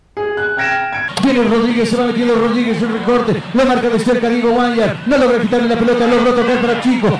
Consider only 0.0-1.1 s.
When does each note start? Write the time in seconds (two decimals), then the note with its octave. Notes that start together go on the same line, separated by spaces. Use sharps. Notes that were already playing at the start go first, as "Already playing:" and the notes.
0.17 G#4
0.37 F#6
0.57 G5 F6 G#6 A#6 D7 E7
0.93 G#6 D7